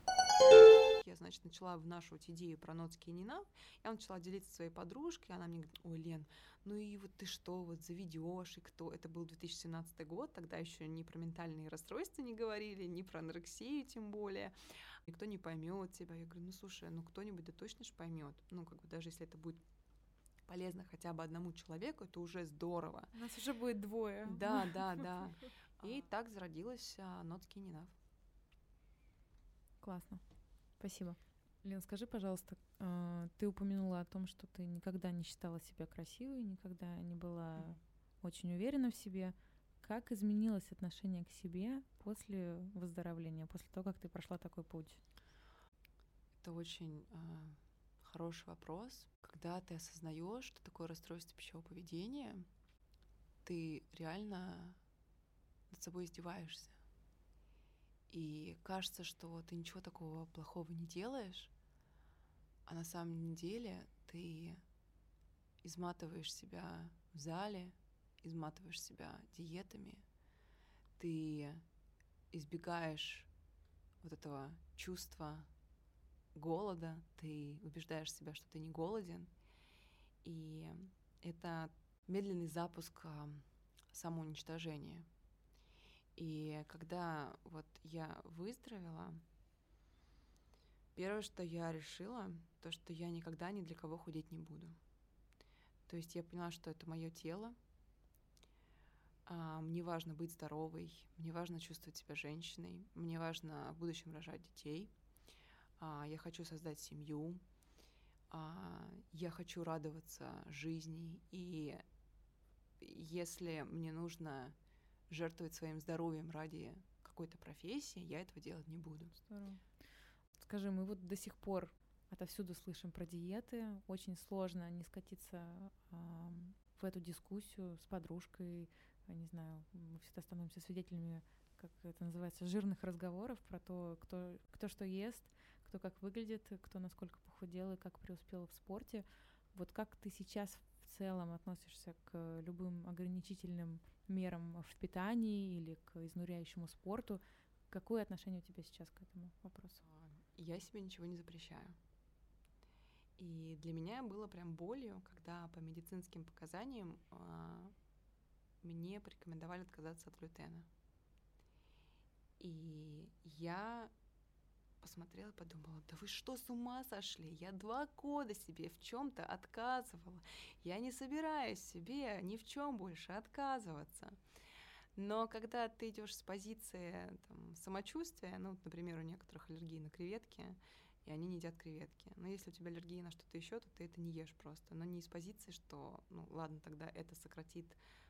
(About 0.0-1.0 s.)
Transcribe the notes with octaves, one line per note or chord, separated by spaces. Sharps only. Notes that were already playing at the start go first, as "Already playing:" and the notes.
F#5
F#5
G#5
C5
A4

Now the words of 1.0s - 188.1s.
я, значит, начала внашивать идею про Ноцкий Нина. Я начала делиться своей подружкой, она мне говорит, ой, Лен, ну и вот ты что, вот заведешь, и кто? Это был 2017 год, тогда еще ни про ментальные расстройства не говорили, ни про анорексию тем более. Никто не поймет тебя. Я говорю, ну слушай, ну кто-нибудь да точно же поймет. Ну, как бы даже если это будет полезно хотя бы одному человеку, это уже здорово. У нас уже будет двое. Да, да, да. И так зародилась Not Skinny Enough. Классно. Спасибо. Лен, скажи, пожалуйста, а, ты упомянула о том, что ты никогда не считала себя красивой, никогда не была очень уверена в себе. Как изменилось отношение к себе после выздоровления, после того, как ты прошла такой путь? Это очень а, Хороший вопрос. Когда ты осознаешь, что такое расстройство пищевого поведения, ты реально над собой издеваешься. И кажется, что ты ничего такого плохого не делаешь, а на самом деле ты изматываешь себя в зале, изматываешь себя диетами, ты избегаешь вот этого чувства голода, ты убеждаешь себя, что ты не голоден, и это медленный запуск а, самоуничтожения. И когда вот я выздоровела, первое, что я решила, то, что я никогда ни для кого худеть не буду. То есть я поняла, что это мое тело. А, мне важно быть здоровой, мне важно чувствовать себя женщиной, мне важно в будущем рожать детей. А, я хочу создать семью, а, я хочу радоваться жизни. И если мне нужно жертвовать своим здоровьем ради какой-то профессии, я этого делать не буду. Здорово. Скажи, мы вот до сих пор отовсюду слышим про диеты. Очень сложно не скатиться э, в эту дискуссию с подружкой. Не знаю, мы всегда становимся свидетелями, как это называется, жирных разговоров про то, кто, кто что ест, кто как выглядит, кто насколько похудел и как преуспел в спорте. Вот как ты сейчас в целом относишься к любым ограничительным мерам в питании или к изнуряющему спорту? Какое отношение у тебя сейчас к этому вопросу? А, я себе ничего не запрещаю. И для меня было прям болью, когда по медицинским показаниям э, мне порекомендовали отказаться от глютена. И я посмотрела подумала, да вы что, с ума сошли? Я два года себе в чем-то отказывала. Я не собираюсь себе ни в чем больше отказываться. Но когда ты идешь с позиции там, самочувствия, ну, например, у некоторых аллергии на креветки, и они не едят креветки. Но если у тебя аллергия на что-то еще, то ты это не ешь просто. Но не из позиции, что, ну, ладно, тогда это сократит